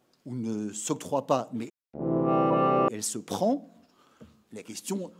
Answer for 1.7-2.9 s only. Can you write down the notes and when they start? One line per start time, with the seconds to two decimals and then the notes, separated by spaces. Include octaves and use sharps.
1.94 D2 C3 E3
2.23 G3
2.51 G3